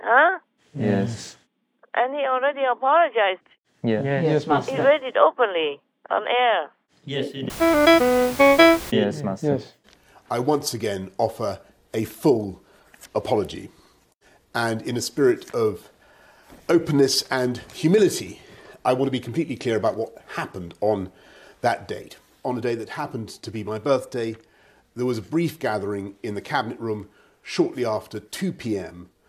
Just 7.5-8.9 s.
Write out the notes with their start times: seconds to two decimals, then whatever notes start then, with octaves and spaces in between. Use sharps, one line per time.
7.61 E4
7.74 D4
7.87 E4
8.00 B3
8.39 C#4
8.59 E4